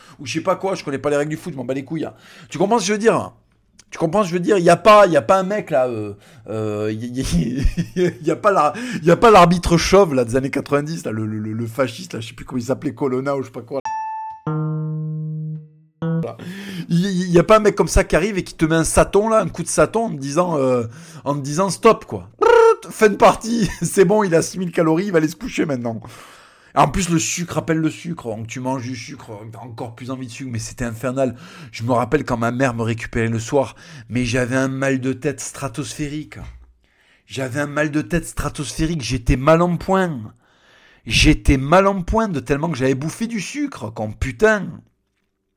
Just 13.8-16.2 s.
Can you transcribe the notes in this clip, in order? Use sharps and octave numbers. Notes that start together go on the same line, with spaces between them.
A5
D#3
E3